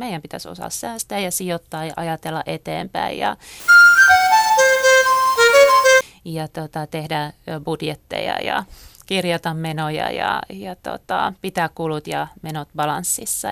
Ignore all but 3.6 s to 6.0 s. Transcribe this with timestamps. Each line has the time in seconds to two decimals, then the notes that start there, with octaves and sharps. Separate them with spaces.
3.68 F6
3.97 G6
4.09 F#5
4.31 A5
4.57 C5
4.82 C5
5.05 C6
5.37 A#4
5.53 C#5
5.68 C6
5.84 C5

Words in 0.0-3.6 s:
Meidän pitäisi osaa säästää ja sijoittaa ja ajatella eteenpäin ja,